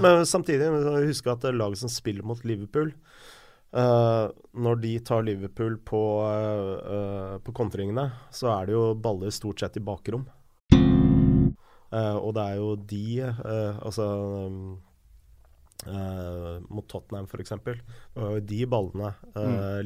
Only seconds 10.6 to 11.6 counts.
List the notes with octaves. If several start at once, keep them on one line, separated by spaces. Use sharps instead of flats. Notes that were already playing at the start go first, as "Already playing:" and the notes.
D#1 C#2 F3 C4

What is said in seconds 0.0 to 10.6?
men samtidig må vi huske at det laget som spiller mot Liverpool eh, Når de tar Liverpool på, uh, uh, på kontringene, så er det jo baller stort sett i bakrom.